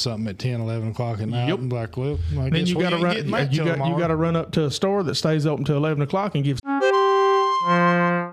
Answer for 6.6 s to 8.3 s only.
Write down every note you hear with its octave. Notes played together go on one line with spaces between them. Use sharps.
C#4
G4 C5
C6
F3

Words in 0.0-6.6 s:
something at 10, 11 o'clock at night. Yep. I'm like, well, I Then guess you we got to ain't run. getting that You till got you tomorrow. got to run up to a store that stays open till eleven o'clock and give